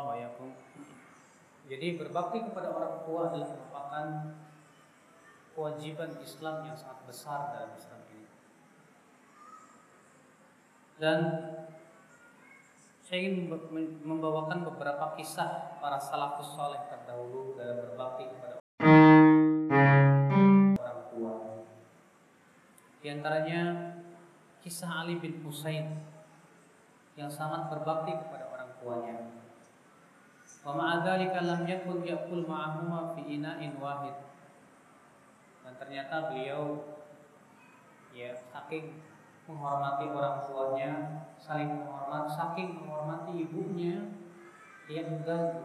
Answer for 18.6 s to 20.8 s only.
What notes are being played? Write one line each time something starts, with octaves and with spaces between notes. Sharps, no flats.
D#3
C#3
G3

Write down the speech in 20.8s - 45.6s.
orang tua. Di antaranya kisah Ali bin Husain yang sangat berbakti kepada orang tuanya. Wa ma'adzalika lam yakun yaqul ma'ahuma fi ina'in wahid. Dan ternyata beliau ya saking menghormati orang tuanya, saling menghormati, saking menghormati ibunya, dia enggan